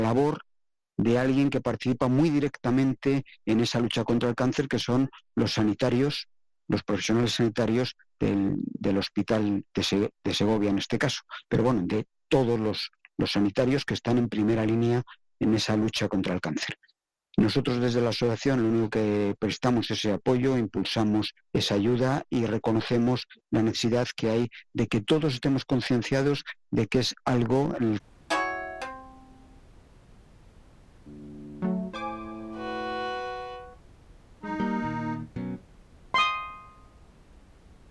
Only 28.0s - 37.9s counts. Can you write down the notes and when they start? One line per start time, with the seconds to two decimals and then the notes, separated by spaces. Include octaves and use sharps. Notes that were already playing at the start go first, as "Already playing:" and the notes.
28.30 G#3 E4 F#4 C#5
28.82 C4
31.06 D2
31.62 F#3 A3
31.93 A2 C5 G#5 D6
32.56 F#4 B4
34.43 F#2 G#3 D#4
34.60 G3 A#3
34.82 A#2 D#3
35.36 B2 F#3 C#4
36.14 C6 D#6